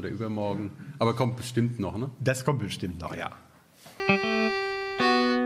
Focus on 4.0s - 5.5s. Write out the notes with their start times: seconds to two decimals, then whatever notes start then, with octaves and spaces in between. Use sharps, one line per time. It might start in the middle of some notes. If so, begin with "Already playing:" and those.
Already playing: G4
4.09 G3
4.23 A3
4.99 B3 F#4